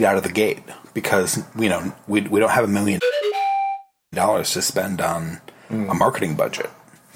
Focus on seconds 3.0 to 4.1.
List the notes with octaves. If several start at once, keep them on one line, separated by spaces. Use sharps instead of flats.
B4
D5
G#4
G5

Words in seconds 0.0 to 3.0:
out of the gate because you know we we don't have a million